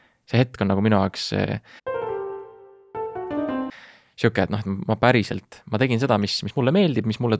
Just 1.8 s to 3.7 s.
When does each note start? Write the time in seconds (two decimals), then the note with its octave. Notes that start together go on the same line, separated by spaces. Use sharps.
1.87 C5
1.94 A#4
2.02 A4
2.08 G4
2.95 A4
3.15 F#4
3.31 D4
3.37 D#4
3.49 C4